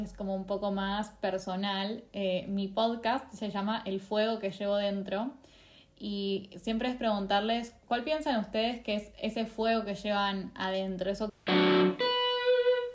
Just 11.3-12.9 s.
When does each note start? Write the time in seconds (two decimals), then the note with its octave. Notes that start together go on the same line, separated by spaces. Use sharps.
11.48 F#3 D4 F#4
12.00 B4